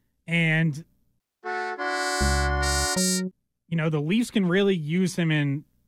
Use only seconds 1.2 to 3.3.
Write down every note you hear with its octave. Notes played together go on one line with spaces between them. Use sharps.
A3 F#4 A4
D4 E4 F#4 C6
C#2
A#4
F#3 A#4